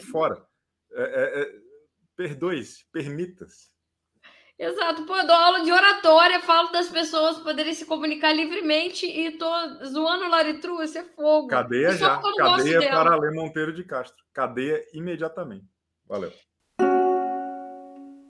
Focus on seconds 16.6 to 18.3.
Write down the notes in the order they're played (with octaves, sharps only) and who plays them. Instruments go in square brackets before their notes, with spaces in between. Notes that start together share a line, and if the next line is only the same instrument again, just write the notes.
[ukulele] C#4 F#4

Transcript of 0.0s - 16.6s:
fora. É, é, é, Perdoe-se, permita-se. Exato, pô, eu dou aula de oratória, falo das pessoas poderem se comunicar livremente e tô zoando o Laritru, isso é fogo. Cadeia já, cadeia para Alê Monteiro de Castro. Cadeia imediatamente. Valeu.